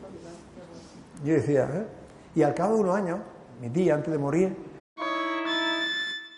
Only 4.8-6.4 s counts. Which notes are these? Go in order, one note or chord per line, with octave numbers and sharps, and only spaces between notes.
D#4 E4 C#5
A6